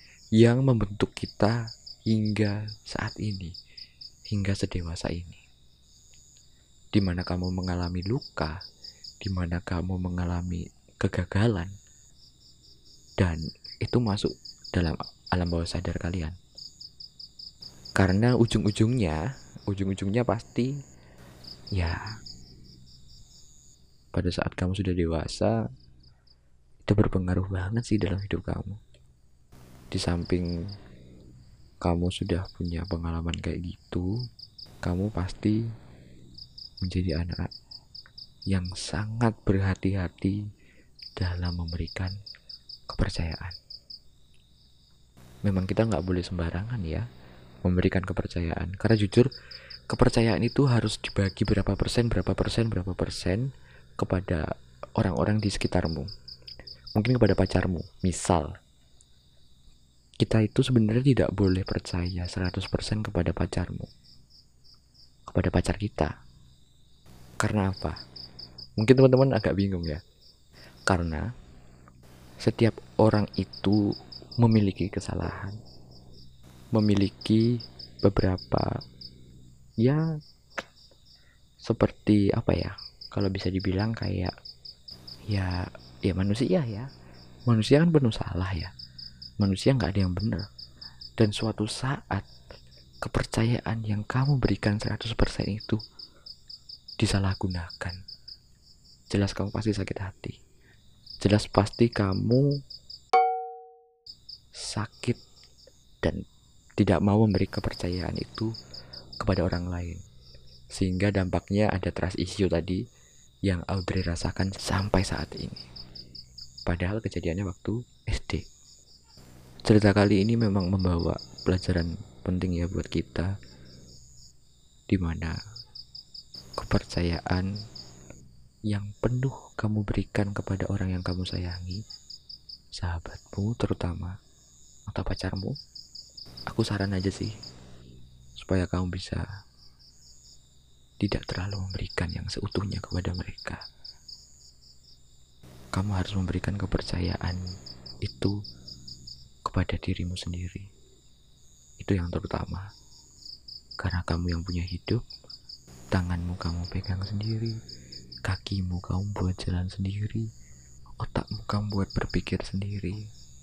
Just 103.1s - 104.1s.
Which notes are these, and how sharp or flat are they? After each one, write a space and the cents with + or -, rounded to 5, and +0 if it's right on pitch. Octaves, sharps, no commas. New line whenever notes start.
A#4 +0 F#5 +20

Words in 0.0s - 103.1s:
yang membentuk kita hingga saat ini, hingga sedewasa ini. Di mana kamu mengalami luka, di mana kamu mengalami kegagalan, dan itu masuk dalam alam bawah sadar kalian. Karena ujung-ujungnya ujung-ujungnya pasti ya pada saat kamu sudah dewasa itu berpengaruh banget sih dalam hidup kamu di samping kamu sudah punya pengalaman kayak gitu kamu pasti menjadi anak yang sangat berhati-hati dalam memberikan kepercayaan. Memang kita nggak boleh sembarangan ya memberikan kepercayaan karena jujur kepercayaan itu harus dibagi berapa persen berapa persen berapa persen kepada orang-orang di sekitarmu. Mungkin kepada pacarmu misal kita itu sebenarnya tidak boleh percaya 100% kepada pacarmu. Kepada pacar kita. Karena apa? Mungkin teman-teman agak bingung ya. Karena setiap orang itu memiliki kesalahan. Memiliki beberapa ya seperti apa ya? Kalau bisa dibilang kayak ya ya manusia ya. Manusia kan penuh salah ya manusia nggak ada yang benar dan suatu saat kepercayaan yang kamu berikan 100% itu disalahgunakan jelas kamu pasti sakit hati jelas pasti kamu